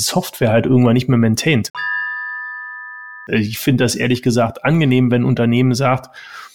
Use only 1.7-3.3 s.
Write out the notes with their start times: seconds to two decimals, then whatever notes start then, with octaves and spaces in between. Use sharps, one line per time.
1.75 B5 D#6 G#6 A6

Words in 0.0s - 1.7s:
Software halt irgendwann nicht mehr maintained.